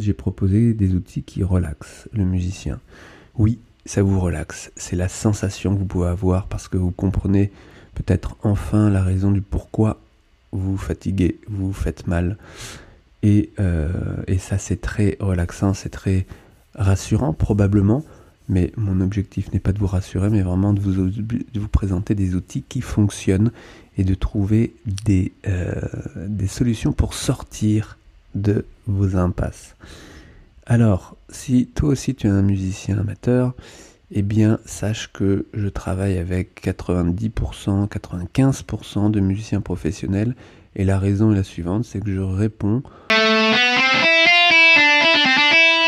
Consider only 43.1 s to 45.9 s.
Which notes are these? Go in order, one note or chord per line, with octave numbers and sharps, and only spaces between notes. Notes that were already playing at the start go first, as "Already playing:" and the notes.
Already playing: A3
B3
C4
D4
E4
F4
E4
D4
E4
D4
C4
D4
E4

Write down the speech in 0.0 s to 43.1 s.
j'ai proposé des outils qui relaxent le musicien oui ça vous relaxe. C'est la sensation que vous pouvez avoir parce que vous comprenez peut-être enfin la raison du pourquoi vous fatiguez, vous faites mal. Et, euh, et ça, c'est très relaxant, c'est très rassurant probablement. Mais mon objectif n'est pas de vous rassurer, mais vraiment de vous présenter des outils qui fonctionnent et de trouver des, euh, des solutions pour sortir de vos impasses. Alors, si toi aussi tu es un musicien amateur, eh bien, sache que je travaille avec 90%, 95% de musiciens professionnels. Et la raison est la suivante, c'est que je réponds